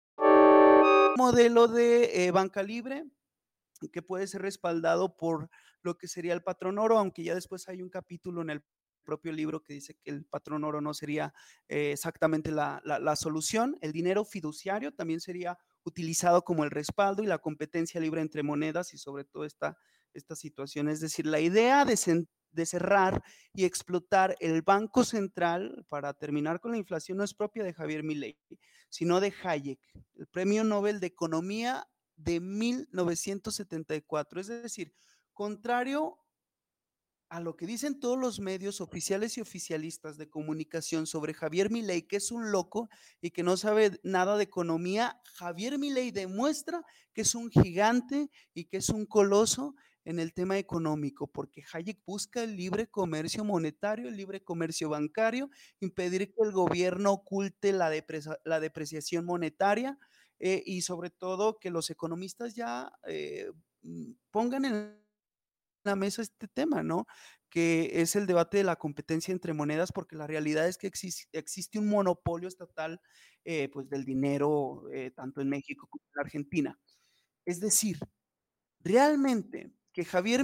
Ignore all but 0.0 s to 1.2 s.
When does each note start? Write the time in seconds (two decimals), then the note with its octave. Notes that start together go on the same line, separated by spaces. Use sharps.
0.20 D#4 G4 A4 C#5 D5
0.82 G4 C#5 D#6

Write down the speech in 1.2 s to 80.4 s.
modelo de eh, banca libre que puede ser respaldado por lo que sería el patrón oro, aunque ya después hay un capítulo en el propio libro que dice que el patrón oro no sería eh, exactamente la, la, solución. El dinero fiduciario también sería utilizado como el respaldo y la competencia libre entre monedas y sobre todo esta, esta situación. Es decir, la idea de, de cerrar y explotar el Banco Central para terminar con la inflación no es propia de Javier Milei, sino de Hayek, el Premio Nobel de Economía de 1974. Es decir, contrario a lo que dicen todos los medios oficiales y oficialistas de comunicación sobre Javier Milei, que es un loco y que no sabe nada de economía, Javier Milei demuestra que es un gigante y que es un coloso en el tema económico, porque Hayek busca el libre comercio monetario, el libre comercio bancario, impedir que el gobierno oculte la, la depreciación monetaria eh, y sobre todo que los economistas ya eh, mm, pongan en la mesa este tema, ¿no? Que es el debate de la competencia entre monedas, porque la realidad es que existe un monopolio estatal eh, pues del dinero, tanto en México como en Argentina. Es decir, realmente que Javier